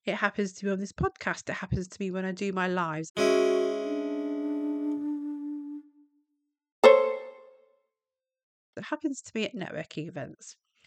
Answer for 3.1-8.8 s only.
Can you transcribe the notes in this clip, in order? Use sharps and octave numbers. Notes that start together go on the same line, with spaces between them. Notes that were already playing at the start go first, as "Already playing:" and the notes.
G#3 C#4 E4 F#4
D4
A4 C5 C#5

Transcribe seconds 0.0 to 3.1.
It happens to me on this podcast. It happens to me when I do my lives.